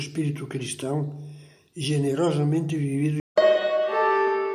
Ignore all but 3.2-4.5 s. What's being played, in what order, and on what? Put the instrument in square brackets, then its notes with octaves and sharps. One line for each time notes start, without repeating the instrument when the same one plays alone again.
[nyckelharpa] F#4 [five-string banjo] D#5
[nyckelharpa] G4 A4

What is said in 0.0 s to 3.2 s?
espírito cristão generosamente vivido